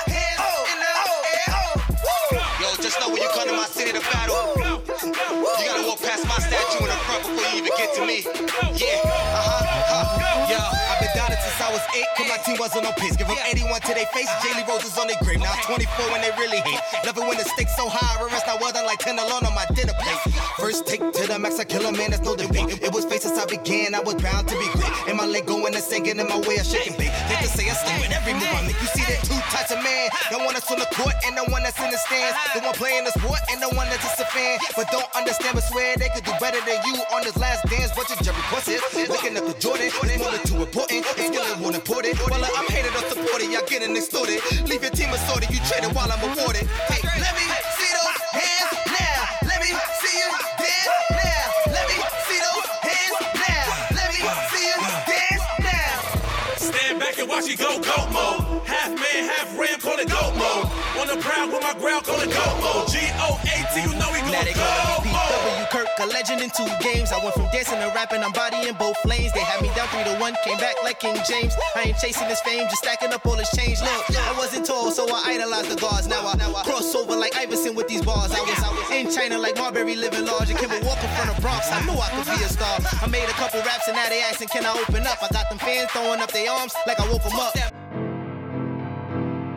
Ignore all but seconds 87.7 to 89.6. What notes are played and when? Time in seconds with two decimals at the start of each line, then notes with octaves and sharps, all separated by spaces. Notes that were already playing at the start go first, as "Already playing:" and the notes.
Already playing: G1
87.91 F2 C3 E3 A3
88.21 G1
88.50 F2 C3 E3 A3
88.79 G1
89.09 F2 C3 E3 A3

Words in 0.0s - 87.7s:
Hands in the air. Yo, just know when you come to my wasn't on pace. Give up 81 to their face, uh-huh. Jaylee Roses on their grave. Now 24 when they really hate. Love it when the stakes so high, I rest I wasn't like 10 alone on my dinner plate. First take to the max, I kill a man, That's no debate. It was since I began, I was bound to be great. And my leg going and sinking in my way of shaking bait. They to say I stay with every move I make. You see that two types of man, the one that's on the court and the one that's in the stands. The uh-huh. one playing the sport and the one that's just a fan. But don't understand, but swear they could do better than you on this last dance. Bunch of Jerry Krauses, looking up to Jordan. This moment too important, it's getting more important. Well, I'm hated or supported, y'all getting extorted. Leave your team assorted, you traded while I'm aborted. Hey, let me see those hands now. Let me see you dance now. Let me see those hands now. Let me see you dance now. Stand back and watch you go go mode. Half man, half ram, call it go mode. On the ground with my growl, call it go mode. G O A T, you know we gon' go. Kirk, a legend in two games. I went from dancing to rapping, I'm bodying both lanes. They had me down three to one, came back like King James. I ain't chasing this fame, just stacking up all this change. Look, I wasn't tall, so I idolized the guards. Now I, now I cross over like Iverson with these bars. I was, I was in China like Marbury living large. And Kemba Walker from the Bronx. I knew I could be a star. I made a couple raps and now they asking, can I open up? I got them fans throwing up their arms like I woke them up.